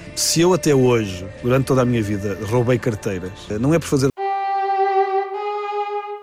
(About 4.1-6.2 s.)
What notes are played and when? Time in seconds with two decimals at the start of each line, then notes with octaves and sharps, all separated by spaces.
4.19 G4
5.35 G#4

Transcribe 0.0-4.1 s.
Se eu até hoje, durante toda a minha vida, roubei carteiras, não é por fazer